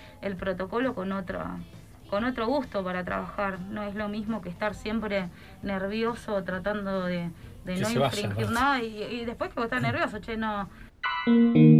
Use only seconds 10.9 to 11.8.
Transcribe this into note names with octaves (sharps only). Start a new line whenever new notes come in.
B5 C6 D6 E6 F#6 B6
A#3
D#3 A#3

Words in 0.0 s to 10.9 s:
el protocolo con otra con otro gusto para trabajar. No es lo mismo que estar siempre nervioso tratando de, no infringir nada y, y después que vos estás nervioso, che, no,